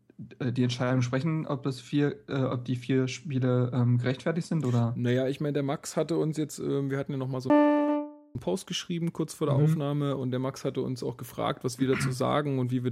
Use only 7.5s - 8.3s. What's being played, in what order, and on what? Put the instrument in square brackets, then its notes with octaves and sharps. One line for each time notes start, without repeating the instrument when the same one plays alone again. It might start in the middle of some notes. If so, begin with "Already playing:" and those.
Already playing: [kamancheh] D4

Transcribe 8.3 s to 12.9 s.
einen Post geschrieben kurz vor der mhm. Aufnahme und der Max hatte uns auch gefragt, was wir dazu sagen und wie wir